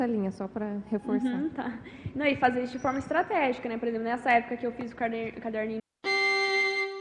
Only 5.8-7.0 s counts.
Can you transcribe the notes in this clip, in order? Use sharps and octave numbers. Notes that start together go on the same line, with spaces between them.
G4 C7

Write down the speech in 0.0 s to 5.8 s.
linha, só para reforçar. Uhum, tá. Não, e fazer isso de forma estratégica, né? Por exemplo, nessa época que eu fiz o caderninho